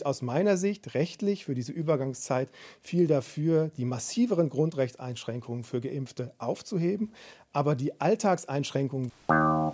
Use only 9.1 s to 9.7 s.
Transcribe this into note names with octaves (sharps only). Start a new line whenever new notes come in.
D#2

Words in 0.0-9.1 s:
aus meiner Sicht rechtlich für diese Übergangszeit viel dafür, die massiveren Grundrechtseinschränkungen für Geimpfte aufzuheben, aber die Alltagseinschränkungen